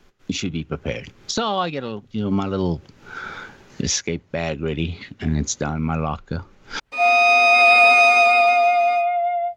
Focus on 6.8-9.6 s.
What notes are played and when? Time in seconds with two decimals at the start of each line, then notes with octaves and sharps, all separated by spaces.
6.97 F5 D#6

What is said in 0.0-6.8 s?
should be prepared. So I get a you know my little escape bag ready, and it's down in my locker.